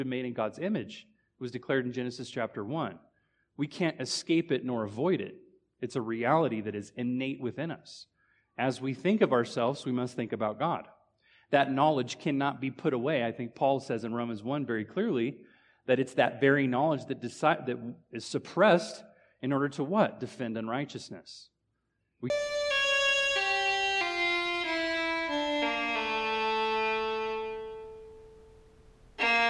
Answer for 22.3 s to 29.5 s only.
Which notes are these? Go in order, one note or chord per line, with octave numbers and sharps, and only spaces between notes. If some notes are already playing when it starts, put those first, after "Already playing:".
Already playing: D5
C#5
G4
F4
E4
D4
A#3
A3
A#3